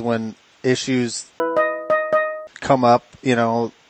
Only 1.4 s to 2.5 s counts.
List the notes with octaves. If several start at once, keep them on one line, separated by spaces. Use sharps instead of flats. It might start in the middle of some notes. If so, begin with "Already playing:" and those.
Already playing: E4 B4
D#5
D#5
D#5